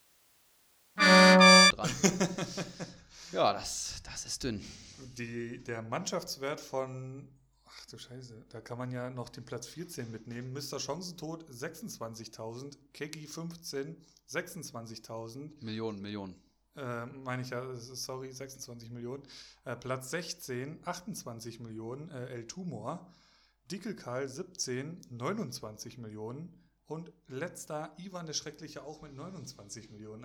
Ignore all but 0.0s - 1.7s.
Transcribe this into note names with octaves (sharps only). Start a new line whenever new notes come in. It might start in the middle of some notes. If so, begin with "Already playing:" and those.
F#3 G#3 D4 D6
C#5 D5 D6